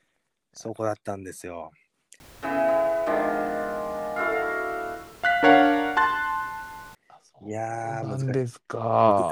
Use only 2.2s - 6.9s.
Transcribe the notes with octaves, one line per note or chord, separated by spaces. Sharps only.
C#3 E3 B3
B3
D#3 F3 G#3 D4
E4 F#4 A4 F5
F5 F#6 B6
D4 A#4 C#5 F5 F#5
A5 C6 F#6 A6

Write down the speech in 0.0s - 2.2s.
そこだったんですよ。